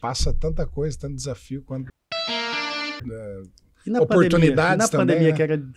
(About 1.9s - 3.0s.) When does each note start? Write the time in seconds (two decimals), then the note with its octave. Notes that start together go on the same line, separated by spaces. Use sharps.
2.12 E5
2.29 A#3
2.53 D4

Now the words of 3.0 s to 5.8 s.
é, E na Oportunidades pandemia, e na também, pandemia né? que era,